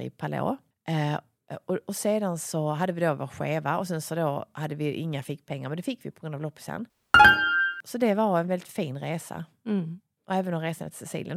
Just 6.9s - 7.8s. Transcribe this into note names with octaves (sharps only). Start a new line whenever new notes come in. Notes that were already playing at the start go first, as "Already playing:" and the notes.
F6
G#5
G6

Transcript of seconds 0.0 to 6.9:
i Palå. Eh, och, och sedan så hade vi då vår skeva och sen så då hade vi inga fickpengar, men det fick vi på grund av loppisen.